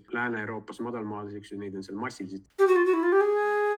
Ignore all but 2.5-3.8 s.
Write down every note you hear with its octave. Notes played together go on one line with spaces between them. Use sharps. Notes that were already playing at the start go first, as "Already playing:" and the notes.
G4
F#4
F4
F#4
E4
F4
G4
G#4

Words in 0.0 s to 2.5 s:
ju. Lääne-Euroopas, madalmaades, eks ju, neid on seal massiliselt,